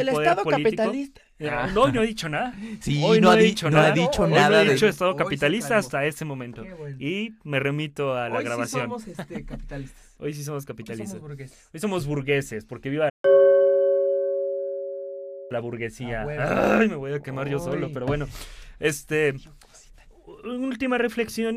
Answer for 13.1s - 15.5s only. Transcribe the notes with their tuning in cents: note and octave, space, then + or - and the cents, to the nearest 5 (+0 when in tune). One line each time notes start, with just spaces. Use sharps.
G4 +0 C#5 +0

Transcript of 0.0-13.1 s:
del el poder Estado político... capitalista. Eh, Ah. no, no he dicho nada. Sí, Hoy no, no ha he di- dicho no nada. ha dicho Hoy no Hoy no nada. he de- dicho Estado Hoy capitalista hasta este momento. Bueno. Y me remito a la Hoy grabación. sí somos este, capitalistas. Hoy sí somos Hoy capitalistas. somos burgueses. Hoy somos burgueses, porque viva